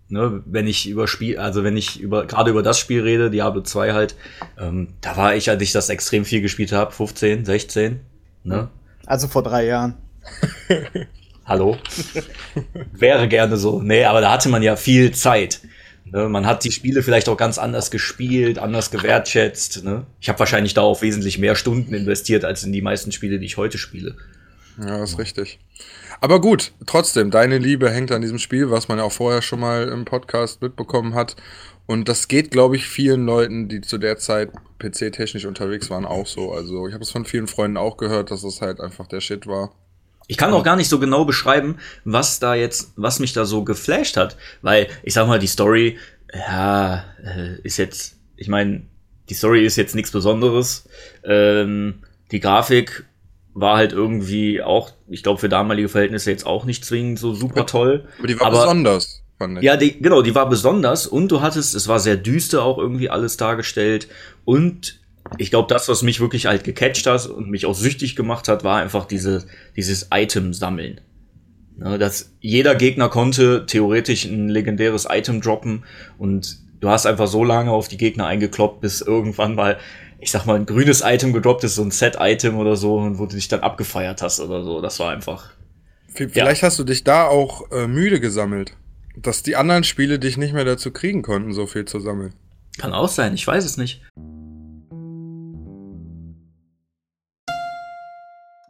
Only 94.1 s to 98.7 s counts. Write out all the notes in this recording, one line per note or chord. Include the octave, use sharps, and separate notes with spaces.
D#2
E3
D#2
G2
E2
F5